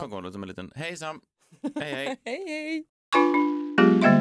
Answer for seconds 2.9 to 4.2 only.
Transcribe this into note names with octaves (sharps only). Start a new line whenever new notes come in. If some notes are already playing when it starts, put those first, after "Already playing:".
D4 F4 B4 G#5 C6 C#6
D4
F#3 G#3 B3 F4 G4 G#4
D3 G3 A#3 D#5 E5 C6